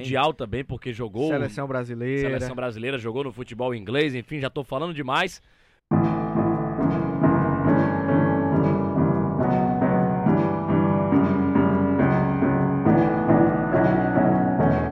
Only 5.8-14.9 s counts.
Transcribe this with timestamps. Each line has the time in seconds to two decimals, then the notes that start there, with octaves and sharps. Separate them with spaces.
5.91 A1 A2 E3
6.35 A1 A2 E3
6.78 F#1 F#2 E3
7.21 F#1 F#2 E3
7.64 G2 E3 A3 C#4
8.08 G2 E3 A3 C#4
8.52 F#1 F#2 E3 G3
8.96 F#1 F#2 E3 G3
9.39 C#2 B2 F#3 B3
9.81 C#2 B2 F#3 B3
10.26 G2 E3 G3
10.68 G2 E3 G3
11.12 F#2 C#3 G3
11.55 F#2 C#3 G3
11.99 C#2 C#3 F#3
12.42 C#2 C#3 F#3
12.85 B1 A2 E3 B3 D4
13.28 B1 A2 E3 B3 D4
13.72 B1 B2 F#3 C#4 E4
14.15 B1 B2 F#3 C#4 E4
14.58 E1 E2 B2 A3 C#4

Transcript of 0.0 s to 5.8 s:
mundial também, porque jogou. Seleção brasileira. Seleção brasileira, jogou no futebol inglês, enfim, já tô falando demais.